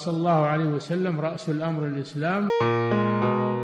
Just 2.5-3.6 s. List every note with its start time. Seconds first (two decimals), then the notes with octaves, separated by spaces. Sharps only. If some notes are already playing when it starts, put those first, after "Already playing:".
Already playing: A#4
2.60 A#2
2.91 G#3
3.22 B2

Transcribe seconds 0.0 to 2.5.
صلى الله عليه وسلم رأس الأمر الإسلام